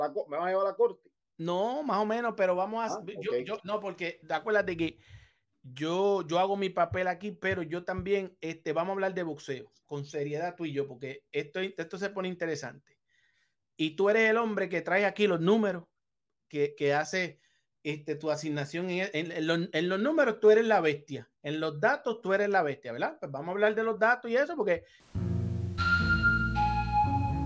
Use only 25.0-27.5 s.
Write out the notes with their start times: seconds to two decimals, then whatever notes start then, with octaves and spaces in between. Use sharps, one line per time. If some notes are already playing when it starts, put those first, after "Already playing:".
25.15 F#2 A#2 F3
25.78 F2 F6
25.99 A#1 E3 A3
26.56 G#5
27.04 F#2 A#2 C#4
27.28 D2 C#3 E3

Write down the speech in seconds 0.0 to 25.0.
la, me vas a llevar a la corte. No, más o menos, pero vamos a. Ah, yo, ok. yo- no, porque acuérdate que yo, yo hago mi papel aquí, pero yo también este, vamos a hablar de boxeo con seriedad tú y yo, porque esto, esto se pone interesante. Y tú eres el hombre que trae aquí los números, que, que hace este, tu asignación en, en- en los, en los números, tú eres la bestia. En los datos, tú eres la bestia, ¿verdad? Pues vamos a hablar de los datos y eso, porque